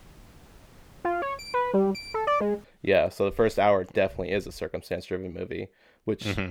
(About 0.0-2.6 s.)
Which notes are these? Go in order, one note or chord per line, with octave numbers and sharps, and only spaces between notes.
F4
C#5
D7
B4
G3
D7
A4
D5
G#3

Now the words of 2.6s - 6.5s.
yeah so the first hour definitely is a circumstance driven movie which Mm-hmm.